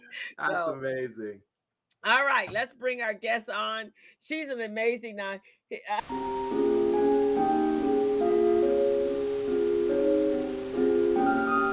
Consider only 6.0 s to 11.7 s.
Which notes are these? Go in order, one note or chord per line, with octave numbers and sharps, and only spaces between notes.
C4 G4 A#5
A#3 C#4 F4 G#4
C#4 G#4 G#5
A#3 D#4 G4 G5
C#4 G#4
A#3 F4 G#4 F5
C4 F4 G#4 C#5
C#4
G#4
C4 F4 G#4
C4 D#4 G#4 C#5
C4 G4
C4 F4 G#4
A#3 C#4 G4 G5
F6
F6
D#6
G4